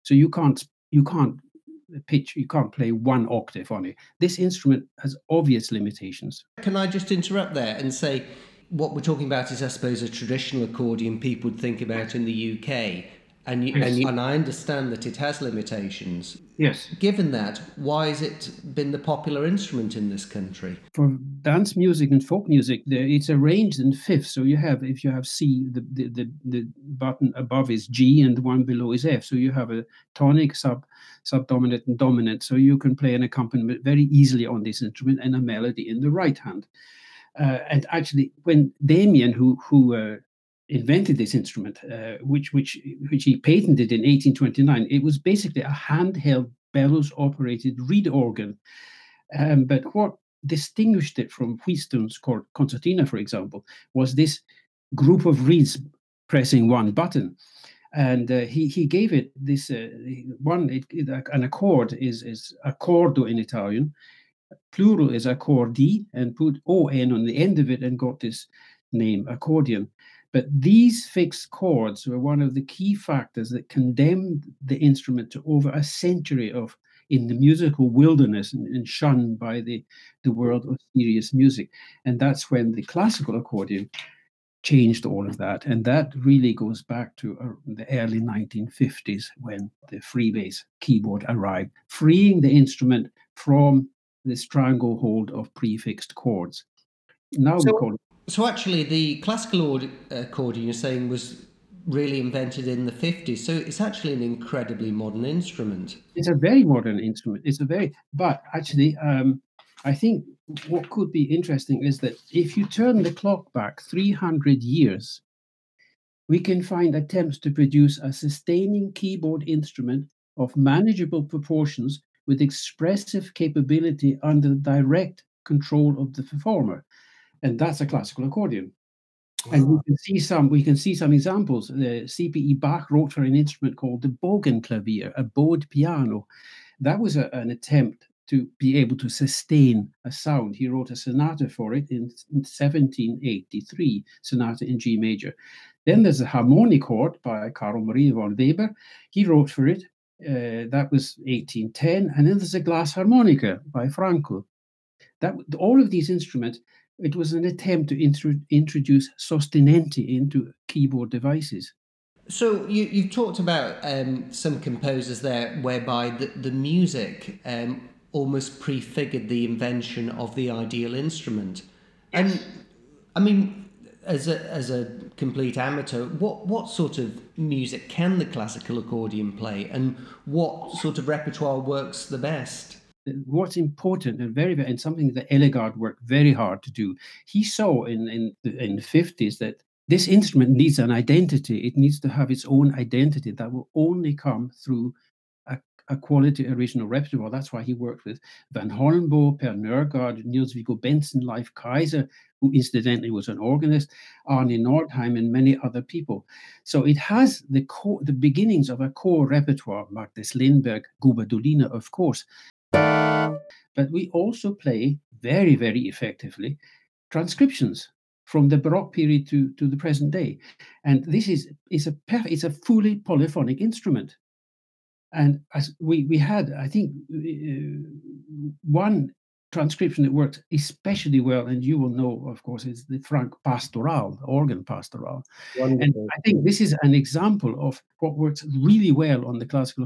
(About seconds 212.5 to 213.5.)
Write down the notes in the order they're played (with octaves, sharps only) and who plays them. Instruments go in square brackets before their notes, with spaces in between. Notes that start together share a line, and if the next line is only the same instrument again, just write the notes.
[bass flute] D#3 [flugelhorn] A3 [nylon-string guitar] D5 [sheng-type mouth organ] F5 F#5 B5